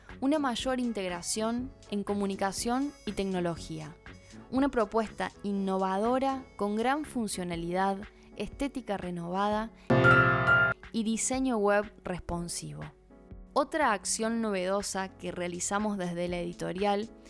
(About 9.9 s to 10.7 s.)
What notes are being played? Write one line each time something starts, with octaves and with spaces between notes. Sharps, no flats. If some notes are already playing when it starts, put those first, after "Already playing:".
Already playing: C2 A#2 F3
F6
E6
F6